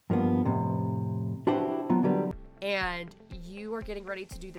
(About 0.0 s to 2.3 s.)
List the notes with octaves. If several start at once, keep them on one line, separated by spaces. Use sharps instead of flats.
G2 F3 A#3 B3
F2 A2 C3
D4 E4 F#4 G4 B4 C5
F#3 B3 F4
D3 F#3 G3 B4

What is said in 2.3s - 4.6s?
and you are getting ready to do the